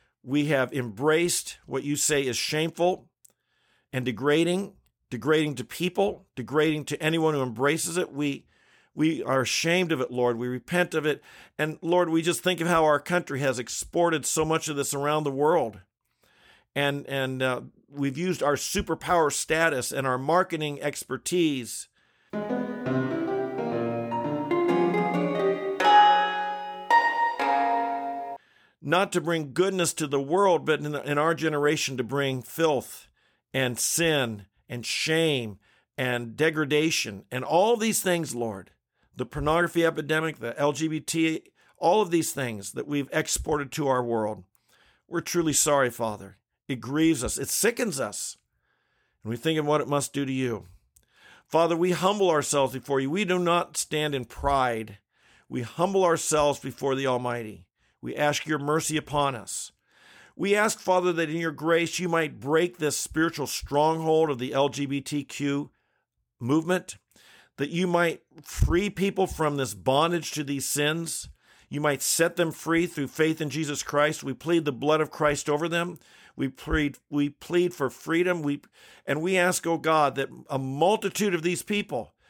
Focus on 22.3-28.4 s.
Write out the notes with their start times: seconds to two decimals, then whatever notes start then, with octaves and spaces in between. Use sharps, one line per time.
22.33 G#3
22.50 B3
22.86 C3
23.11 E4
23.27 G4
23.58 A#3
23.72 A#2
24.11 A#5
24.24 D3
24.51 F4
24.68 F3 G3 B3 C#4 F4
24.94 F3 G#4
25.14 D4 C#5
25.35 G4 D#5
25.80 F#3 G#4
26.90 A#5
27.39 C#3 A#3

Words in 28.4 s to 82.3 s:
not to bring goodness to the world, but in, in our generation to bring filth and sin and shame and degradation and all these things, Lord the pornography epidemic, the LGBT, all of these things that we've exported to our world. We're truly sorry, Father. It grieves us, it sickens us. And we think of what it must do to you. Father, we humble ourselves before you. We do not stand in pride. We humble ourselves before the Almighty. We ask your mercy upon us. We ask, Father, that in your grace you might break this spiritual stronghold of the LGBTQ movement that you might free people from this bondage to these sins. You might set them free through faith in Jesus Christ. We plead the blood of Christ over them. We plead, we plead for freedom. We, and we ask, oh God, that a multitude of these people